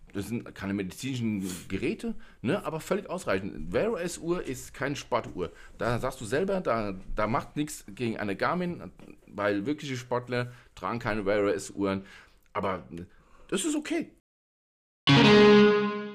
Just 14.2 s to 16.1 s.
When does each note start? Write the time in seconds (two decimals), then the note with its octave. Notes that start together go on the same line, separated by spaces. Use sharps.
15.09 C#3
15.16 A#3
15.24 G#3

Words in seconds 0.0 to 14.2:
das sind keine medizinischen Geräte, ne, aber völlig ausreichend. Wear OS Uhr ist keine Sportuhr. Da sagst du selber, da, da macht nichts gegen eine Garmin, weil wirkliche Sportler tragen keine Wear OS Uhren. Aber das ist okay.